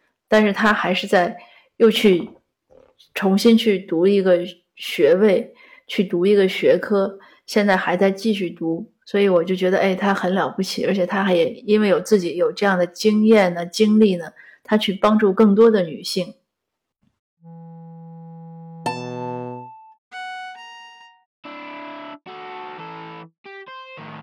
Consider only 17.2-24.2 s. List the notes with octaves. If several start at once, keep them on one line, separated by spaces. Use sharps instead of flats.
E3
B2 A5
F#5
A#5
D4 E4
F#4 A4
E3 A4
G4
C5
A2 D#3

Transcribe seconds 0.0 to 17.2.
但是她还是在又去重新去读一个学位，去读一个学科，现在还在继续读。所以我就觉得，哎，她很了不起，而且她还也因为有自己有这样的经验呢、经历呢，她去帮助更多的女性。